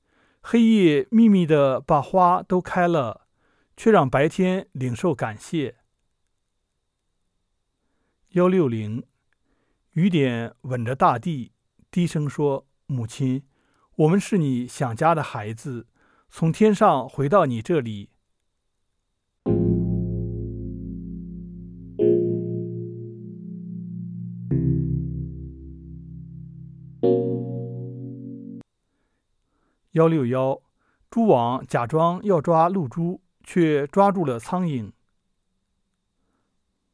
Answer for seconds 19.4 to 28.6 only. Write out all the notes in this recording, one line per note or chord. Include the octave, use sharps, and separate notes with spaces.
A1 A2 F3 G#3 C4
A#2 F3 G#3
C#2 C3 E3
B2 F#3 A#3 C#4